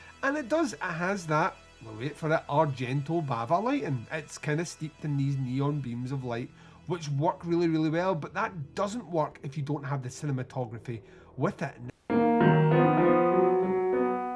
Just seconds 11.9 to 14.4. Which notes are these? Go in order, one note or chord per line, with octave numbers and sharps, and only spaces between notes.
D#3 A#3
D#3 F#3
F3 B3
D#3
F3 B3
F#3
F#3
B3